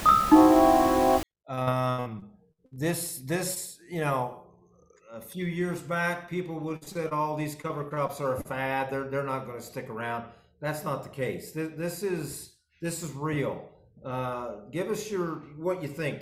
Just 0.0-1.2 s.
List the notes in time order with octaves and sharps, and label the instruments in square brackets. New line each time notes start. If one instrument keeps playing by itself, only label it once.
[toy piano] D#6 E6
[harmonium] C4 E4 F#4 [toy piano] D#4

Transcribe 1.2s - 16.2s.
Um, this, this, you know, a few years back, people would have said all these cover crops are a fad. They're, they're not going to stick around. That's not the case. This, this is this is real. Uh, give us your what you think.